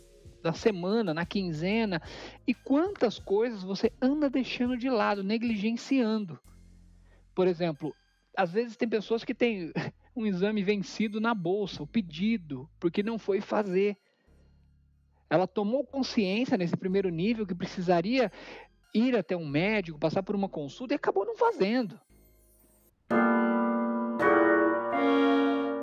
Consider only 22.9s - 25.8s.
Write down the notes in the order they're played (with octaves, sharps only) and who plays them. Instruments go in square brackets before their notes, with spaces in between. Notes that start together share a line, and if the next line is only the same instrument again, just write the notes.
[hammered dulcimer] G3 B3 [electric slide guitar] A#3 F4 A4
[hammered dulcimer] A#2 G3 F#4 [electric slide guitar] E4 G#4 A4
[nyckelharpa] C#4 A#4 [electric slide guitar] F5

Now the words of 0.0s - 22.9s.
na semana, na quinzena, e quantas coisas você anda deixando de lado, negligenciando. Por exemplo, às vezes tem pessoas que têm um exame vencido na bolsa, o pedido, porque não foi fazer. Ela tomou consciência nesse primeiro nível que precisaria ir até um médico, passar por uma consulta e acabou não fazendo.